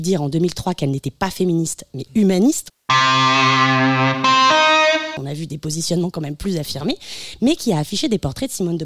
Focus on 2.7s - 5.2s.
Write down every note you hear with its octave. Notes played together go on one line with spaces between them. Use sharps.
C3
C4
D#4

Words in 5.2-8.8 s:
on a vu des positionnements quand même plus affirmés, mais qui a affiché des portraits de Simone de